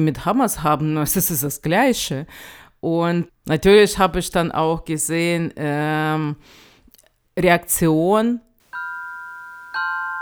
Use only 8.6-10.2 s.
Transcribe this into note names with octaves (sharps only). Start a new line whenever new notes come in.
B5 F6 G6
A5 C6 F6 G6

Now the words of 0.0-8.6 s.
mit Hamas haben. Das ist das Gleiche. Und natürlich habe ich dann auch gesehen, ähm, Reaktion,